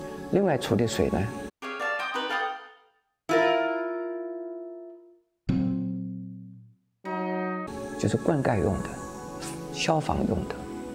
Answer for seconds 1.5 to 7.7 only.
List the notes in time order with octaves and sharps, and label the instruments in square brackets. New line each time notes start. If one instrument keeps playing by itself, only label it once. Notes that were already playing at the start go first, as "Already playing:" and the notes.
[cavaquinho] G4 G#4 C#5 F5
D5 F5 A5
D#5 G5 C6 D#6
D#4 G4 B4
A4 F5 G5 D#6
[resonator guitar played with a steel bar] E4 F4 A#4
[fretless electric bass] A#2 F#3 C4
[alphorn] F#3 [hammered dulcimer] D#4